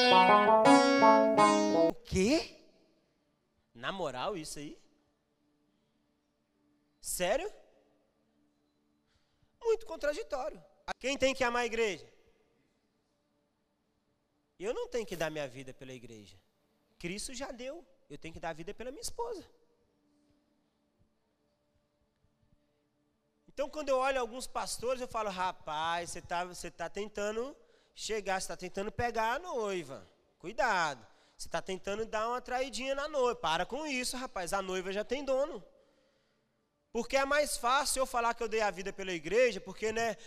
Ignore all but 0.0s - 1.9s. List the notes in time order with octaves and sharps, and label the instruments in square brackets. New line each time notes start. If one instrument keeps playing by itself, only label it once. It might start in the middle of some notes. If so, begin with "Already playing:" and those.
Already playing: [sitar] B3
[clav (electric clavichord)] F#3
G#3
A3
[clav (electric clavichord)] B3 [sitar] C#4
[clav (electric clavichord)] A3
[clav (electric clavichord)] G#3 [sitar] D#4
[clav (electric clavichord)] E3